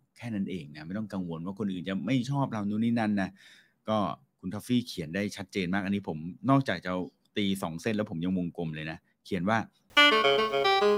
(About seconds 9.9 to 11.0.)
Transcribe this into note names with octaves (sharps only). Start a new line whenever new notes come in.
D4
A3
C#3
A3
C#3
G4
G#3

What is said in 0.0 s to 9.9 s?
แค่นั้นเองนะไม่ต้องกังวลว่าคนอื่นจะไม่ชอบเรานู่นนี่นั่นนะก็คุณทอฟฟี่เขียนได้ชัดเจนมากอันนี้ผมนอกจากจะตีสองเส้นแล้วผมยังวงกลมเลยนะ เขียนว่า